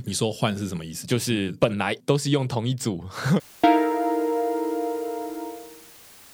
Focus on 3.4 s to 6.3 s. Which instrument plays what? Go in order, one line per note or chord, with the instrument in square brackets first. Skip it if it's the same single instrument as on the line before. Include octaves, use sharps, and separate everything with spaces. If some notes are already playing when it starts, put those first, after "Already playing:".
[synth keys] D#4 E4 A4 A#4 F5 A#5